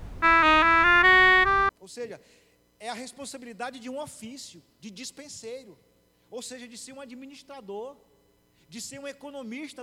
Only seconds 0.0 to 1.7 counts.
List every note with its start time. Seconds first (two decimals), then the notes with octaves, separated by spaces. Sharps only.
0.23 E4
0.43 D#4
0.63 E4
0.84 F4
1.04 F#4
1.45 G4